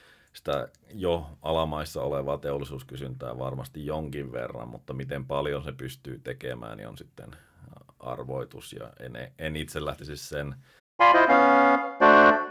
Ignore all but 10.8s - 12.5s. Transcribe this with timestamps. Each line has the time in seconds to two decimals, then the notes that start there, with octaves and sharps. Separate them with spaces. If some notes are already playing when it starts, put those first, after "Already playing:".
11.00 F4 D5 F5 G#5 B5 C6
11.14 E4 F4 C5 D#5
11.29 B3 C#4 F5
12.01 A3 D4 F#4 C5 D5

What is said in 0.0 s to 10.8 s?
sitä jo alamaissa olevaa teollisuuskysyntää varmasti jonkin verran, mutta miten paljon se pystyy tekemään, niin on sitten arvoitus ja en, en itse lähtisi sen